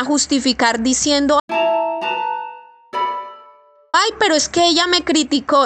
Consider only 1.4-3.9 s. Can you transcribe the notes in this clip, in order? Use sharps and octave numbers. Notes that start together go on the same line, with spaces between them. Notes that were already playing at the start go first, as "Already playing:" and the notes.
E4 A5 A#5
B4 A5 A#5
A4 D5 B5